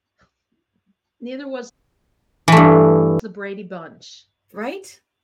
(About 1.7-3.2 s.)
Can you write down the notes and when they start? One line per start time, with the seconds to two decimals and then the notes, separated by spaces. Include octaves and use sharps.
2.48 E3
2.52 A3
2.57 G2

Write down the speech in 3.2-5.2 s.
the Brady Bunch. Right?